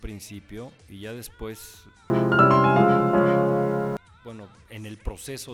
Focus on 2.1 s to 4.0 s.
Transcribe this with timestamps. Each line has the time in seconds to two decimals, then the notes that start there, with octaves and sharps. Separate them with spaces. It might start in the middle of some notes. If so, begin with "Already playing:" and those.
Already playing: C3 F3 G#3 E4
2.32 F6
2.38 C3 G3 C#4 E4 E6
2.51 C6
2.64 G#5
2.76 C#3 F3 G#3 F5
3.13 C#3 F3 G#3 C#4